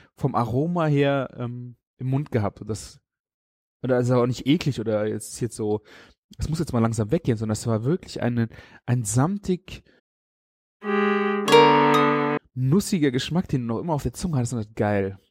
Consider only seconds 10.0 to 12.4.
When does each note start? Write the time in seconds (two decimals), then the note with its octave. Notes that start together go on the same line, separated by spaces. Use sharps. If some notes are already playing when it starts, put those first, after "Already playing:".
10.84 G#3 G4
11.48 D3 B3 A#4 C#5
11.94 D#6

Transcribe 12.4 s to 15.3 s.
nussiger Geschmack, den du noch immer auf der Zunge hattest und das ist geil.